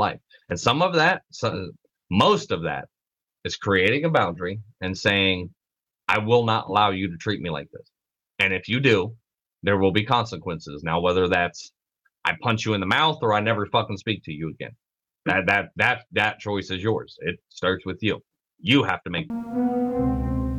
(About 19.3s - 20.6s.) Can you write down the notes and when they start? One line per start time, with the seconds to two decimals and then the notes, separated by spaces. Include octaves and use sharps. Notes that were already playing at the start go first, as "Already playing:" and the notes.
Already playing: A#3
19.50 B3
19.92 C#2 B2 C4